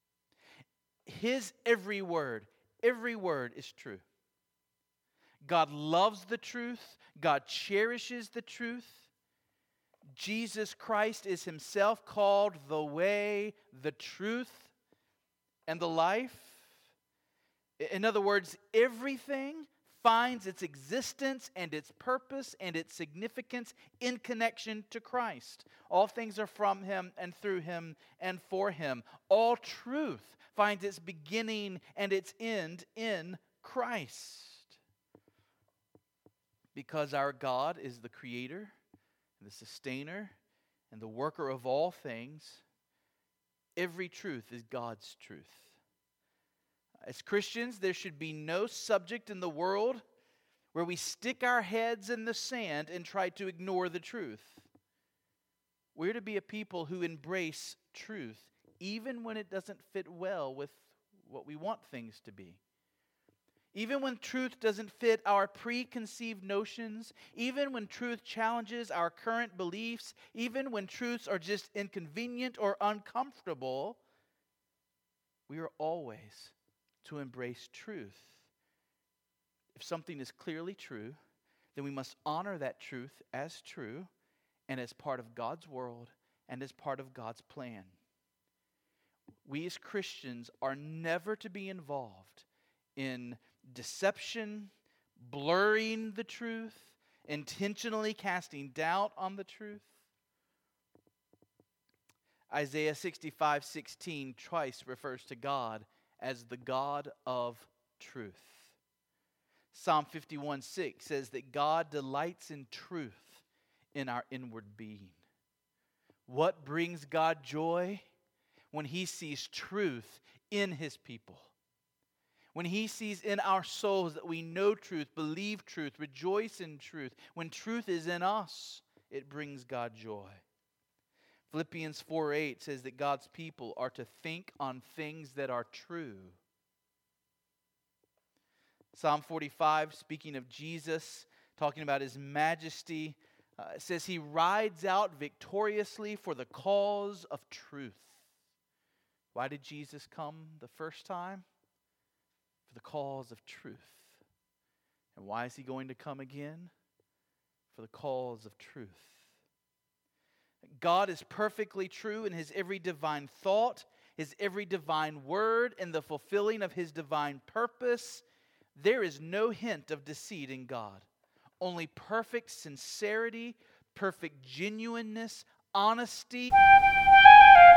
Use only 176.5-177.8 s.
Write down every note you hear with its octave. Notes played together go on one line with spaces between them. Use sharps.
G5
G5
G5
G#5
G5
F5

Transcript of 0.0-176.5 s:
His every word, every word is true. God loves the truth, God cherishes the truth. Jesus Christ is himself called the way, the truth, and the life. In other words, everything finds its existence and its purpose and its significance in connection to Christ. All things are from Him and through Him and for Him. All truth finds its beginning and its end in Christ. Because our God is the creator, and the sustainer, and the worker of all things, every truth is God's truth. As Christians, there should be no subject in the world where we stick our heads in the sand and try to ignore the truth. We're to be a people who embrace truth, even when it doesn't fit well with what we want things to be. Even when truth doesn't fit our preconceived notions, even when truth challenges our current beliefs, even when truths are just inconvenient or uncomfortable, we are always to embrace truth. If something is clearly true, then we must honor that truth as true and as part of God's world and as part of God's plan. We as Christians are never to be involved in deception, blurring the truth, intentionally casting doubt on the truth. Isaiah 65 16 twice refers to God as the God of truth. Psalm 51 6 says that God delights in truth in our inward being. What brings God joy? When he sees truth in his people. When he sees in our souls that we know truth, believe truth, rejoice in truth. When truth is in us, it brings God joy. Philippians 4 8 says that God's people are to think on things that are true. Psalm 45, speaking of Jesus, talking about his majesty, uh, says he rides out victoriously for the cause of truth. Why did Jesus come the first time? For the cause of truth. And why is he going to come again? For the cause of truth. God is perfectly true in his every divine thought, his every divine word, and the fulfilling of his divine purpose. There is no hint of deceit in God, only perfect sincerity, perfect genuineness, honesty